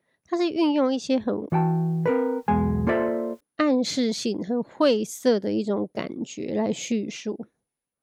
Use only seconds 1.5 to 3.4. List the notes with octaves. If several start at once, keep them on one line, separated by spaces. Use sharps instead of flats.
E3 F#4 G5 A5
C4 A#4 B4
B1 E2 B2 G#3 G#5
A#3 F4 A4 C5 D5 E5